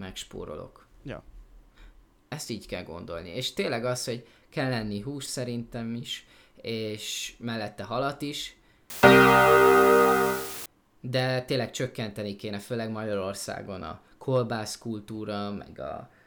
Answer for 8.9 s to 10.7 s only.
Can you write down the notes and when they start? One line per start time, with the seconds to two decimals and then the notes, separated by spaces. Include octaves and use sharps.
9.03 C2 G4 A#4 D#6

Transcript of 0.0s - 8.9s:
megspórolok. Ja. Ezt így kell gondolni. És tényleg az, hogy kell lenni hús szerintem is, és mellette halat is,